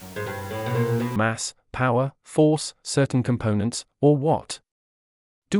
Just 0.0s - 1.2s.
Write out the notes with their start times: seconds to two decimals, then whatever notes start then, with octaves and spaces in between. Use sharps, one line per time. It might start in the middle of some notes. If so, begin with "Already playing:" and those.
Already playing: F#2
0.16 G#2
0.27 G2
0.51 A2
0.66 B2
0.75 A#2
1.00 B2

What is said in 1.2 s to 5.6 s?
mass, power, force, certain components, or what? Do